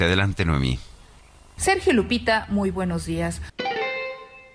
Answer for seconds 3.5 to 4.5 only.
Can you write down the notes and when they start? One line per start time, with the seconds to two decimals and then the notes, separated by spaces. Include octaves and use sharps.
3.60 B4
3.65 G5
3.71 A#4
3.76 A4
3.81 C5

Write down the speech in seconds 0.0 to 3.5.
Adelante, Noemí. Sergio Lupita, muy buenos días.